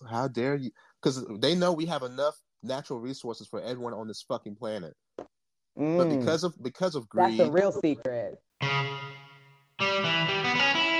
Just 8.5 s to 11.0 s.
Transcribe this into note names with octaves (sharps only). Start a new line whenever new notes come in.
C#3
G3
E3
G3
B3
B3
C#4
E4